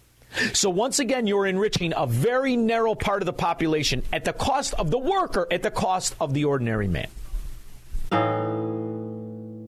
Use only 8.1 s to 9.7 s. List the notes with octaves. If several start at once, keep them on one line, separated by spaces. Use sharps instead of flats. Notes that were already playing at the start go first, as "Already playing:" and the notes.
A2 E3 D#4 F5